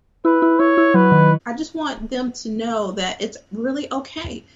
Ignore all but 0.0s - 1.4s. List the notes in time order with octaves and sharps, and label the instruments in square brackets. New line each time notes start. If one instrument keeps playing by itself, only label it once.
[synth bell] E4 [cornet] B4
[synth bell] E4
[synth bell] E4 [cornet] C#5
[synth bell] E4
[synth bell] F#3 [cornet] B4
[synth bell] D#3